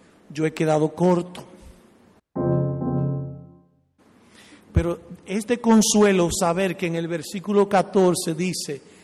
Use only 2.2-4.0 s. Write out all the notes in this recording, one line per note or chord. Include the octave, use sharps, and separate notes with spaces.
F2 C#3 F3 C4
F2 C#3 F3 C4